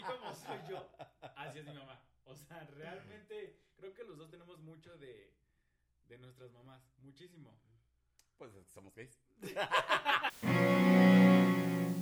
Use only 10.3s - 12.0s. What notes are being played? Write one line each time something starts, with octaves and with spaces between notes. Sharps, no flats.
B2 F3 F#3 C#4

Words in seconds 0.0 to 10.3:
como soy yo, así es mi mamá. O sea, realmente creo que los dos tenemos mucho de, de nuestras mamás, muchísimo. Pues somos gays.